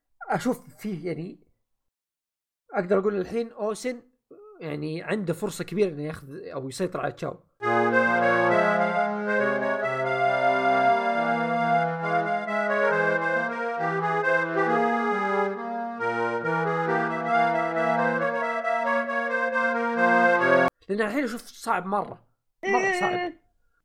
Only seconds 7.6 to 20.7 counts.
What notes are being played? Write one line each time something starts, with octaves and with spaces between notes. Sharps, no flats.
A#2 G#4
C5
F3
C#5
G#3 E5
F5
G#3
C5
C3 C#5
C#5
C3 E5
F5
G3
A#3
E3
E3
G#3 F5
F5
G#3 E5
C#5
A#4
E3 C5
C5
A#3
A#4
E3 G4
G#4
E3 C5
G4
A#3 G#4
G3
A#3
A#2 A#4
E3 A#4
G#4
A#3 G4
E5
E5
E3 F5
E5
A#3 E5
C5
A#3 C#5
C#5
E5
A#3 E5
C#5
A#3 C#5
C5
A#3 C5
A#4
F3 C5
C3 C#5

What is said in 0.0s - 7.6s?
أشوف فيه يعني أقدر أقول الحين أوسن يعني عنده فرصة كبيرة إنه ياخذ أو يسيطر على تشاو